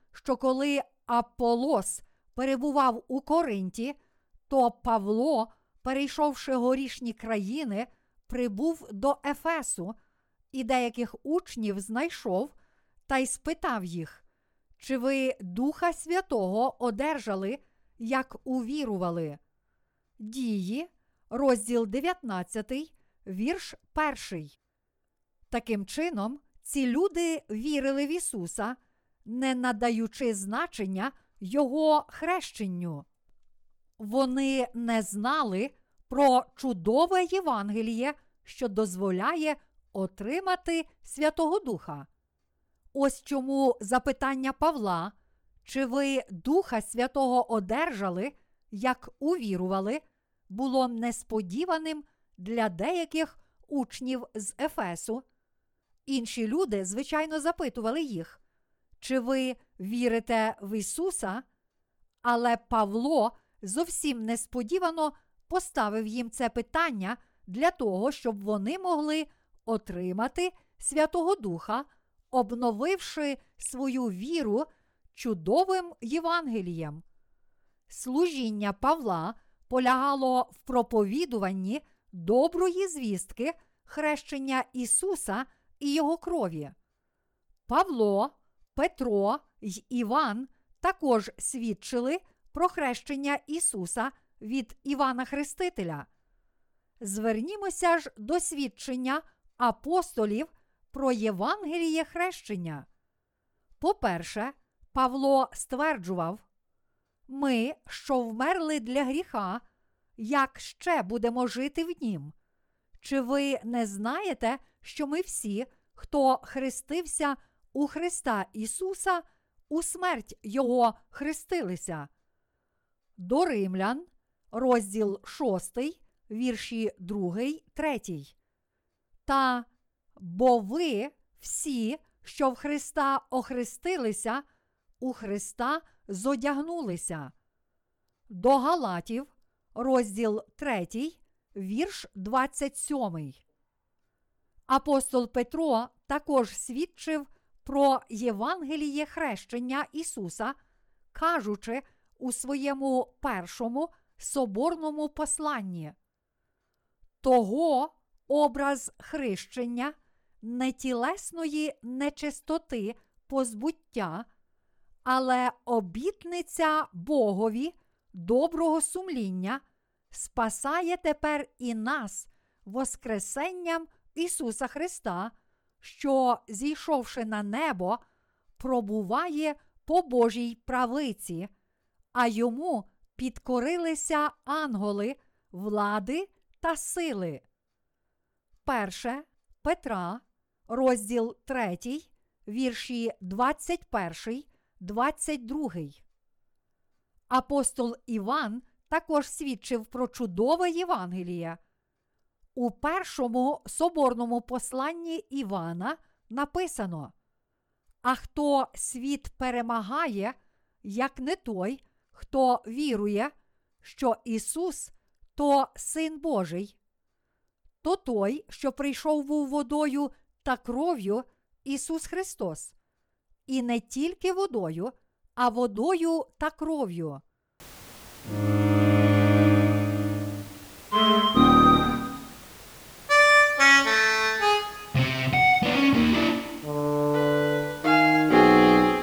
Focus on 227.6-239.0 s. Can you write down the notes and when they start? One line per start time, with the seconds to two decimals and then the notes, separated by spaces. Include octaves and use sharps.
228.29 G#2 D4 D#4
230.92 G#3 A3 E5 C6
231.35 D#1 B2 G5 D#6
233.10 D5
233.59 C#4
233.86 A3
234.41 G#4
234.96 C3 C4
235.33 F#5
235.63 B3 D4
235.75 C#4
235.93 D#2 A#3
236.13 D4 E4
236.65 D3
237.14 B4
237.84 D#3 F5 G#5
238.31 B1 C4 F#4 G#4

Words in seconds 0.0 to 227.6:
що коли Аполос перебував у Коринті, то Павло, перейшовши горішні країни, прибув до Ефесу і деяких учнів знайшов та й спитав їх, чи ви Духа Святого одержали, як увірували? Дії, розділ 19, вірш 1. Таким чином, ці люди вірили в Ісуса, не надаючи значення Його хрещенню. Вони не знали про чудове Євангеліє, що дозволяє отримати Святого Духа. Ось чому запитання Павла, чи ви Духа Святого одержали, як увірували, було несподіваним для деяких учнів з Ефесу. Інші люди, звичайно, запитували їх, чи ви вірите в Ісуса? Але Павло зовсім несподівано поставив їм це питання для того, щоб вони могли отримати Святого Духа, обновивши свою віру чудовим Євангелієм. Служіння Павла полягало в проповідуванні доброї звістки хрещення Ісуса і Його крові. Павло, Петро й Іван також свідчили про хрещення Ісуса від Івана Хрестителя. Звернімося ж до свідчення апостолів про Євангеліє хрещення. По-перше, Павло стверджував, ми, що вмерли для гріха, як ще будемо жити в нім? Чи ви не знаєте, що ми всі, хто хрестився у Христа Ісуса, у смерть Його хрестилися? До Римлян, розділ 6, вірші 2, 3. Та бо ви всі, що в Христа охрестилися, у Христа зодягнулися. До Галатів, розділ 3, вірш 27. Апостол Петро також свідчив про Євангеліє хрещення Ісуса, кажучи у своєму першому соборному посланні. Того образ хрещення нетілесної нечистоти позбуття, але обітниця Богові доброго сумління спасає тепер і нас Воскресенням Ісуса Христа, що, зійшовши на небо, пробуває по Божій правиці, а йому підкорилися ангели, влади та сили. Перше Петра, розділ 3, вірші 21, 22. Апостол Іван також свідчив про чудове Євангеліє. У першому соборному посланні Івана написано: А хто світ перемагає, як не той, хто вірує, що Ісус то Син Божий, то той, що прийшов був водою та кров'ю Ісус Христос, і не тільки водою, а водою та кров'ю.